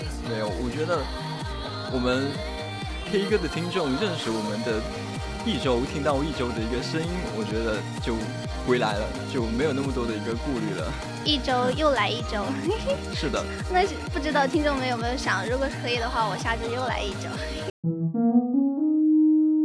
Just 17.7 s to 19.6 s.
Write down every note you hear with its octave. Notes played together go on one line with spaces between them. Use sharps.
E3
A#3
B3
C#4
D#4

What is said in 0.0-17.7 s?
没有，我觉得我们 K 歌的听众认识我们的 一周，听到一周的一个声音，我觉得就。回来了就没有那么多的一个顾虑了。一周又来一周，是的。那不知道听众们有没有想，如果可以的话，我下周又来一周。